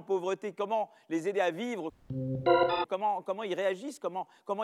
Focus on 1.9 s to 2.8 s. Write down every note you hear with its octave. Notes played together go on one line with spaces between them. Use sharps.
C3
F4 B4 C5 F5 B5
A5 D#6